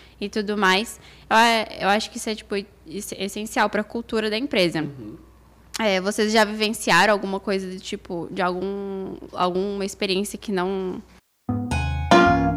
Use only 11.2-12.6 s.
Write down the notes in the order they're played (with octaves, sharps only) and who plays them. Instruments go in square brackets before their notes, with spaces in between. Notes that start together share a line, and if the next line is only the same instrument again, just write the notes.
[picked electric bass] G#2 B3
[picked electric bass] D#2 C3 [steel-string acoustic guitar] F#5 G#5
[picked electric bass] F#3 [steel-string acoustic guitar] A#3 C#4 [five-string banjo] F4
[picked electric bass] B1 G2 E3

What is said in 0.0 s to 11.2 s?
e tudo mais. Eu, eu acho que isso é, tipo, es- essencial para a cultura da empresa. É, vocês já vivenciaram alguma coisa do tipo, de algum, alguma experiência que não,